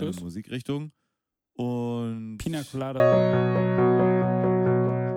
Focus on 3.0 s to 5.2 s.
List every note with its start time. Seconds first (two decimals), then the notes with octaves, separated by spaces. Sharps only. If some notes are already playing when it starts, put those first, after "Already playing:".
Already playing: B2 C#5 D#5
3.12 F#3
3.33 B2
3.56 F#3
3.78 B2
3.99 F#3
4.22 B2
4.44 F#3
4.66 B2
4.87 F#3